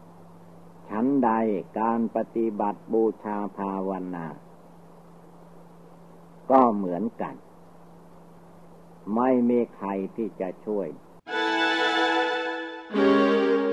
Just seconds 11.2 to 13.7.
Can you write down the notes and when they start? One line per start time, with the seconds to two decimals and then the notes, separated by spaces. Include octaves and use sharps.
11.30 E4 A4 B4 F#5 G#5 A5
12.93 G#3 C#4 G4 A#4 C#5